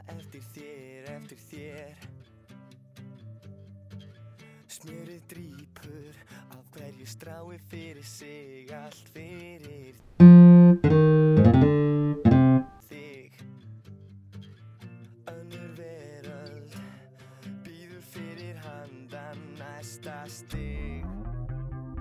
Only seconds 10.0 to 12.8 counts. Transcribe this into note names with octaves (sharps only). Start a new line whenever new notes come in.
F3
D3
D#3
G#2
A#2
C3
D3
A#2
C3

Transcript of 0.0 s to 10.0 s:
eftir þér, eftir þér. Smjörið drýpur af hverju strái fyrir sig, allt fyrir